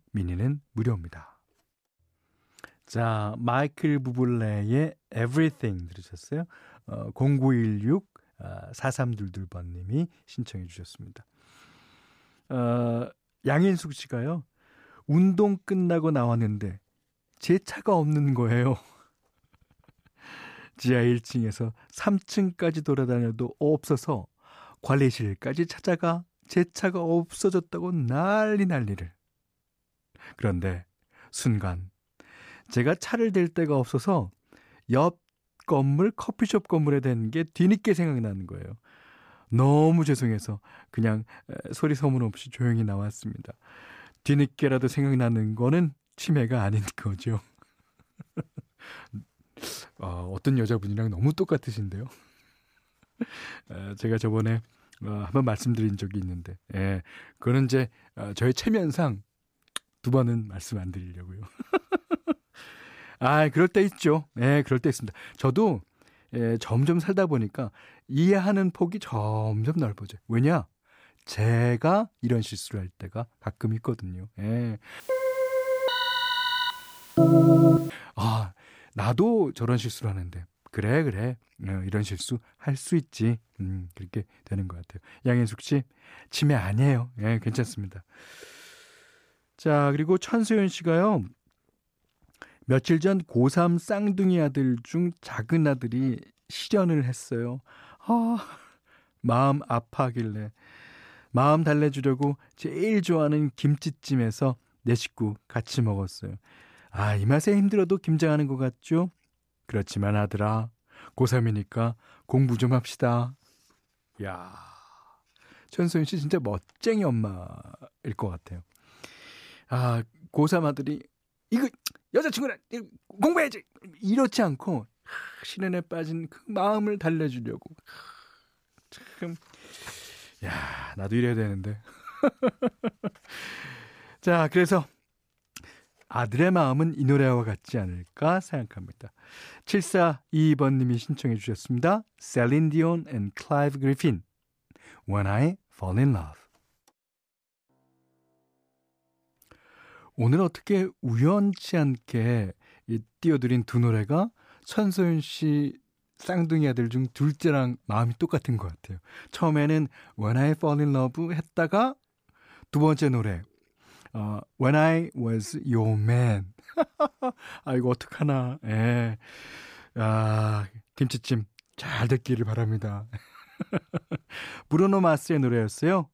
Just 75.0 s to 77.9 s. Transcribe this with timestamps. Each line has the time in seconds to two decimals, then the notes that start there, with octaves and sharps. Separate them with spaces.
75.09 C5
75.88 B5 F#6 A#6
77.17 C#3 E3 E4